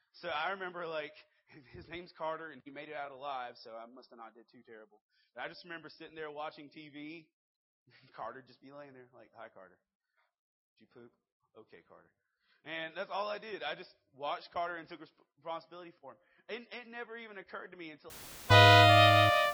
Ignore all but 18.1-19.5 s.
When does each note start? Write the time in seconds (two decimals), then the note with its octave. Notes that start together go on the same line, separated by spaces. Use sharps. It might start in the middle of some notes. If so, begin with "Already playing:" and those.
18.50 G#2 B4 D#5 F5
18.90 D5